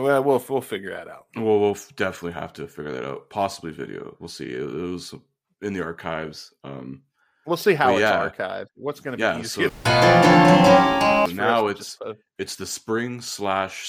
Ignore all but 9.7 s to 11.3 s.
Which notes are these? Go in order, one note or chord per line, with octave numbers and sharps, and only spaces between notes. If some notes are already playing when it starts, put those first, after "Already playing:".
B2 A3 F4 F#5 G#5 B5
E3 F3 G4 A4 D5
D3 E3 F3 C4 A4 C#5
F#3 C4
C#4 E4 G4 A#4
G#3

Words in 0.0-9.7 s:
well we'll we'll figure that out. well, we'll definitely have to figure that out. Possibly video. We'll see. It, it was in the archives. Um, We'll see how it's yeah. archived. What's going to be Yeah, so